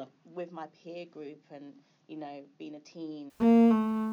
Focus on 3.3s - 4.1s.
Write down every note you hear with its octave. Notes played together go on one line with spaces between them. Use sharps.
A#3
A3